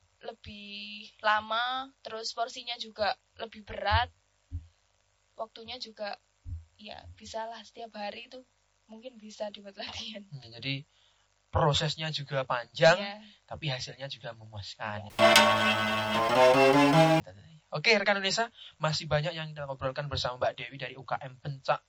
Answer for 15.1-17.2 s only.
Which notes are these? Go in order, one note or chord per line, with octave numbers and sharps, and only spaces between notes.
G#2
G#2
A2
A#2
B2
C3
C#3
D#3